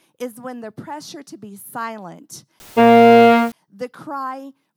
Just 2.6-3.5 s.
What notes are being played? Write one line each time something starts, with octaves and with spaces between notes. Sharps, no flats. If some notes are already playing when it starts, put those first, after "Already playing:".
A#2 A#3